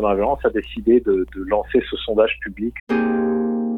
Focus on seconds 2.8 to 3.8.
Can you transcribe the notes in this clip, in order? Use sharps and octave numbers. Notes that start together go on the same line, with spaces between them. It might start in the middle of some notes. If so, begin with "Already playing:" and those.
A#3 C4 D#4 F4 G4 G#4